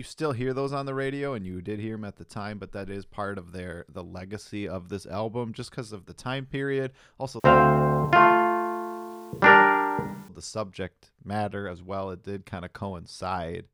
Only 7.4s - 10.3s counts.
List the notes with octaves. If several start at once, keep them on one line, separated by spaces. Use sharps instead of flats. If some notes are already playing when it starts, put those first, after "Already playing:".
D2 C4 C5 F5
A3 F4
G3 D4 A#4